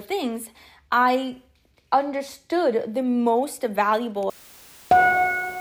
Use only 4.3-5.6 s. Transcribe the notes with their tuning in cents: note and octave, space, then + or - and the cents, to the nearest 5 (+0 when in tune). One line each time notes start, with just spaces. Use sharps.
F#5 -20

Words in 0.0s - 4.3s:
of things, I understood the most valuable